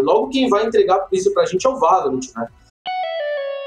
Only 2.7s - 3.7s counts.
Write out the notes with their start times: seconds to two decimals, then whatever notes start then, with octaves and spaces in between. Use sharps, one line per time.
2.87 F#5
3.03 E5
3.20 D5
3.37 C#5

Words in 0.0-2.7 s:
E logo quem vai entregar isso pra gente é o Valorant, né?